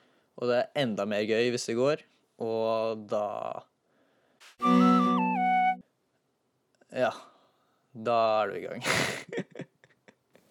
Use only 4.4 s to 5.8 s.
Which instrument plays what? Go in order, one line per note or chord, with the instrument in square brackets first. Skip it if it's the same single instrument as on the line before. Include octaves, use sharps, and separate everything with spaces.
[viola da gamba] F#3 B3 [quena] D6
[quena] E6
D6
A5
F#5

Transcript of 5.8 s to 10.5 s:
Ja. Da er du i gang.